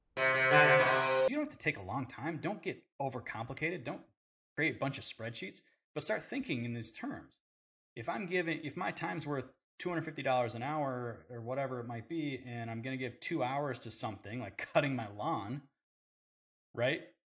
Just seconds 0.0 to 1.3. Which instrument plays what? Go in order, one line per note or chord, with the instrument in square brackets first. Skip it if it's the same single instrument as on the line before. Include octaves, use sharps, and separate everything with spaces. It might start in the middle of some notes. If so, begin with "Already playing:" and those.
[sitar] C3
C3
D3
C3
B2
C3